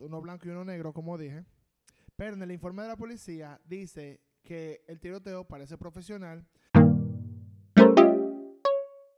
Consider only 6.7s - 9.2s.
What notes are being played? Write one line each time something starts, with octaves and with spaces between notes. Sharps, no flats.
G2 A#2 D#3 A#3
G3 A3 C#4 A#4 C5
C#4 F4 G4 D#5 E5
C#5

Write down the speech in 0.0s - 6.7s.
uno blanco y uno negro, como dije. Pero en el informe de la policía dice que el tiroteo parece profesional